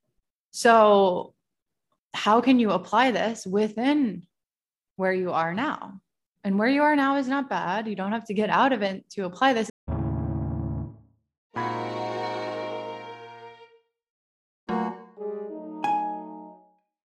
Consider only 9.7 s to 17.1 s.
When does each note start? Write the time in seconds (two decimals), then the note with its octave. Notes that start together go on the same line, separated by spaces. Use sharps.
9.88 D#2 A2 C#3
11.56 A#2 G#3 C4 D#4 F#4 A#4 B5 G#6
14.69 F#3 A3 A#3 F4 F#4
15.18 G3 G#3 G#4
15.50 F#3 A3 D#4
15.84 G#5